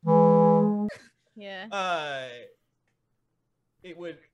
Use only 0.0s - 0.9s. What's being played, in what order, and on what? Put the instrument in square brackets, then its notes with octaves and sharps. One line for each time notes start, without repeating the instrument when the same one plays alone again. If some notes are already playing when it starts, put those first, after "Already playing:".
[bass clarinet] E3 [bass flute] G#3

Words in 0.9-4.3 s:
yeah. uh it would